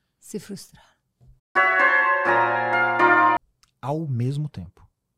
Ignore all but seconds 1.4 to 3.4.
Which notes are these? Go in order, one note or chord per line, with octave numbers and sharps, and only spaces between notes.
F#4 C#5 E5
C5 C#5 A5
A#2 D5 G#5 A#5
F5
D#4 F4 D5 D6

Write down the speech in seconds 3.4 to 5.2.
Ao mesmo tempo.